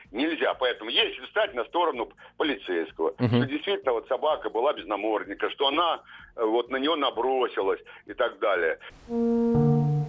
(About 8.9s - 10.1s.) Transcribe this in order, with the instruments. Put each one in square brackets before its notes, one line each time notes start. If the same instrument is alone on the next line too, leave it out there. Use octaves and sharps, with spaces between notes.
[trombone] A#3
[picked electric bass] D3